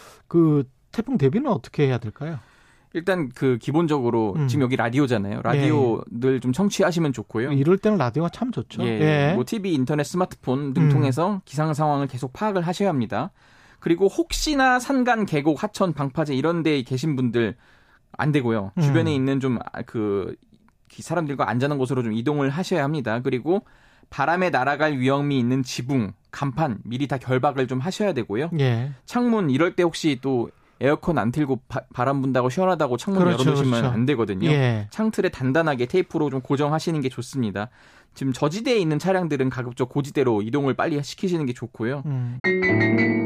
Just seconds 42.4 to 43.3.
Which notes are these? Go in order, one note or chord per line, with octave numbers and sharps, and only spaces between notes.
F#3 A#6 C7
B6 C#7
A2
A#6 C7
A#3
B6 C#7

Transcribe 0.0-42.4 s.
그 태풍 대비는 어떻게 해야 될까요? 일단 그 기본적으로 음. 지금 여기 라디오잖아요. 라디오 늘좀 청취하시면 좋고요. 이럴 때는 라디오가 참 좋죠. 예, 뭐 TV, 인터넷, 스마트폰 등 음. 통해서 기상 상황을 계속 파악을 하셔야 합니다. 그리고 혹시나 산간, 계곡, 하천, 방파제 이런 데에 계신 분들 안 되고요. 음. 주변에 있는 좀그 사람들과 안전한 곳으로 좀 이동을 하셔야 합니다. 그리고 바람에 날아갈 위험이 있는 지붕, 간판 미리 다 결박을 좀 하셔야 되고요. 예. 창문 이럴 때 혹시 또 에어컨 안 틀고 바, 람 분다고 시원하다고 창문 그렇죠, 열어두시면 그렇죠. 안 되거든요. 예. 창틀에 단단하게 테이프로 좀 고정하시는 게 좋습니다. 지금 저지대에 있는 차량들은 가급적 고지대로 이동을 빨리 시키시는 게 좋고요. 음.